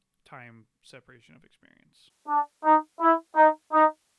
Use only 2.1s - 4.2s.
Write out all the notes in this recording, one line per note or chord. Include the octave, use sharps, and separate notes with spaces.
D4
D#4
E4
D#4
D#4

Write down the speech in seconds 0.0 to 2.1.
time separation of experience.